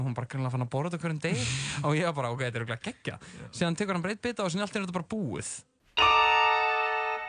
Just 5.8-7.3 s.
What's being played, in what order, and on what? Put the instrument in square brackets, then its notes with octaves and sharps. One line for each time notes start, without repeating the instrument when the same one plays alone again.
[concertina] A4 D#5 F#5 [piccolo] A5 [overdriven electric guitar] A#5 [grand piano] D6 D#7 F7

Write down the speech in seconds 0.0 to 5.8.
hún bara grunlega fann að borða þetta hverjum deg og ég var bara, ok, þetta er auðvitað geggja síðan tekur hann bara eitt bita og síðan allt er þetta bara búið